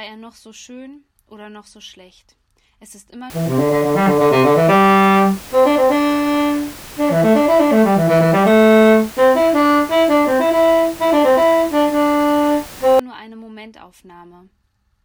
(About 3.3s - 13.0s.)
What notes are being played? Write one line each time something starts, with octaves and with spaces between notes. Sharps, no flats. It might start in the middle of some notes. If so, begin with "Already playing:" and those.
E3
C3
D3
D3
D3
G3
D3
D3
C3
D3
E3
G3
C4
D4
C4
D4
D4
E3
A3
D4
E4
D4
A3
G3
E3
E3
E3
G3
A3
C4
E4
D4
E4
D4
C4
E4
E4
E4
D4
C4
E4
D4
D4
C4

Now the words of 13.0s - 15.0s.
nur eine Momentaufnahme.